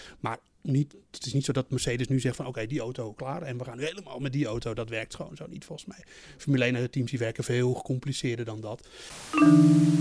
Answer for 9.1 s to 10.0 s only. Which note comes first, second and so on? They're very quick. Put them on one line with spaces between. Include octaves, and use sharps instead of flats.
D#4 D4 E3 D3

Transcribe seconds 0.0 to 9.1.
Maar niet, het is niet zo dat Mercedes nu zegt van... Oké, die auto klaar en we gaan nu helemaal met die auto. Dat werkt gewoon zo niet volgens mij. Formule 1 en de teams die werken veel gecompliceerder dan dat.